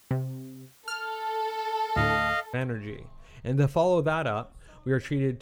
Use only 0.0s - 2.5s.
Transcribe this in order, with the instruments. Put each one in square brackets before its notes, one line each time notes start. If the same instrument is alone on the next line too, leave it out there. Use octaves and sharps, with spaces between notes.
[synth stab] C3
[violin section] A4 [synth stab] F6
[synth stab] D2 A2 [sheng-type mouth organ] D#5 F5